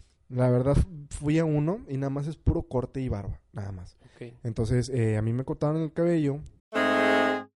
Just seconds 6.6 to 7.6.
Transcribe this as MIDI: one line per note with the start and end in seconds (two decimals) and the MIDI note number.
6.74 7.37 44
6.74 7.37 56
6.74 7.37 57
6.74 7.37 60
6.74 7.37 68